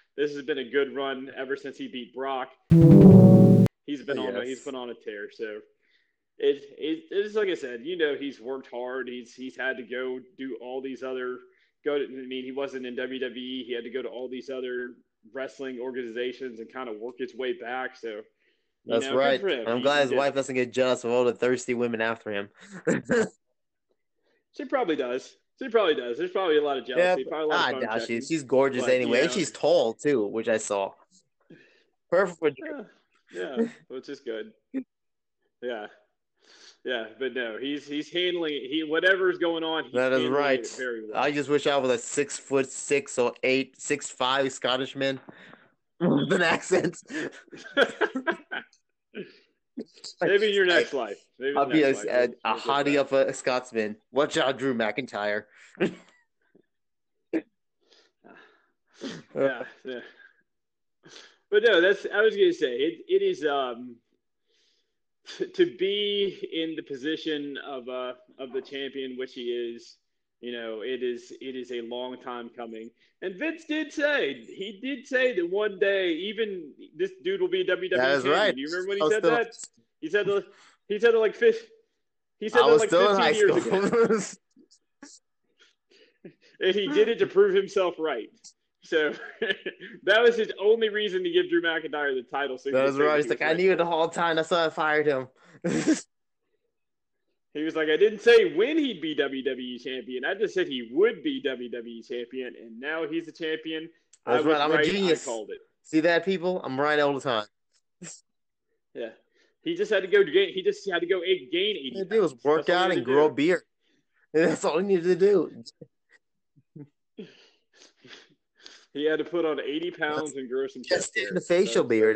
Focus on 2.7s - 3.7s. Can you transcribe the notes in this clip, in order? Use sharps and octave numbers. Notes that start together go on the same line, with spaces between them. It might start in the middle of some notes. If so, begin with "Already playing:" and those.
E3
D3
G3
F#3
A#2